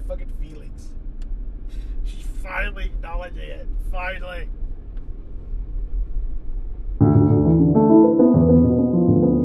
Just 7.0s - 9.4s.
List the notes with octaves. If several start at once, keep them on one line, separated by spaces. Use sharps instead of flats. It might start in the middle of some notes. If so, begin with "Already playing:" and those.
D2
D2
D2
E3
D3
A3
E4
B4
B3
E2
B3
B2
B3
F3
D2
B3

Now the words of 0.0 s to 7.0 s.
fucking feelings. She's finally acknowledging it. Finally.